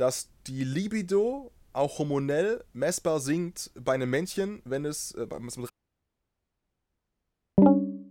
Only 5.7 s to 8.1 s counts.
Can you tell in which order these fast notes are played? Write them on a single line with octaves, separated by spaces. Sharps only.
G3 D4 C#4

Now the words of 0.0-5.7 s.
Dass die Libido auch hormonell messbar sinkt bei einem Männchen, wenn es, äh, es mit